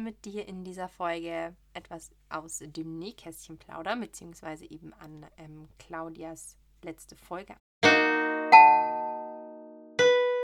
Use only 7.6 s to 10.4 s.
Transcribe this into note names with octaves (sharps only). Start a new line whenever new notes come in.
A#3 D#4 F#4
F#5 A5
B4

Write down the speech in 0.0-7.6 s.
mit dir in dieser Folge etwas aus dem Nähkästchen plaudern, beziehungsweise eben an ähm, Claudias letzte Folge